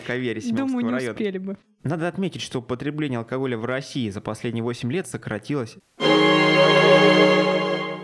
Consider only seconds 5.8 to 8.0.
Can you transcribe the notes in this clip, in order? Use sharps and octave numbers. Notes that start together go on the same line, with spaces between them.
D#3 F#3 G#4 C#5 C6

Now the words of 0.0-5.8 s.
Кавере Думаю, не района? успели бы. Надо отметить, что потребление алкоголя в России за последние 8 лет сократилось